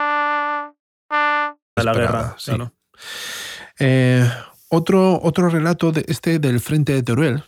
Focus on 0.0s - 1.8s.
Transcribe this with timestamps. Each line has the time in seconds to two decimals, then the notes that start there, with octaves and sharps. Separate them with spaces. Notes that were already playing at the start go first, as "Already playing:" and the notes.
Already playing: D4
1.12 D4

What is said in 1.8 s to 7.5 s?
de la guerra. Sí. Eh, otro, otro relato de este del Frente de Teruel,